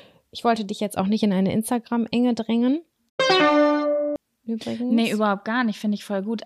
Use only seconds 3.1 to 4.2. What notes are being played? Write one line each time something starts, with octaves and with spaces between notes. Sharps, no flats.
C5
F#4
D4